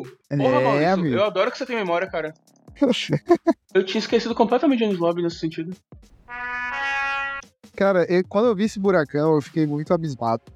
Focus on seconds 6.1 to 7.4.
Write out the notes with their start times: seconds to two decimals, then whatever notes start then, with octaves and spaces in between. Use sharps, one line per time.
6.29 B3
6.72 C#4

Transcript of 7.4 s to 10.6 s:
Cara, eu- quando eu vi esse buracão, eu fiquei muito abismado.